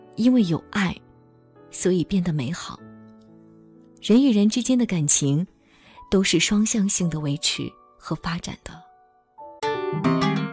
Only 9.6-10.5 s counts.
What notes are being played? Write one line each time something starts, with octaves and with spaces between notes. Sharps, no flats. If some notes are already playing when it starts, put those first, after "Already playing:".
D4 A4 A6
F#4 G4
D#3 E3 G3
C3 E3 D#5 C#6
D#3 G3 G#3 G4 G#4
A#3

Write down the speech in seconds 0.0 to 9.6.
因为有爱，所以变得美好。人与人之间的感情，都是双向性的维持和发展的。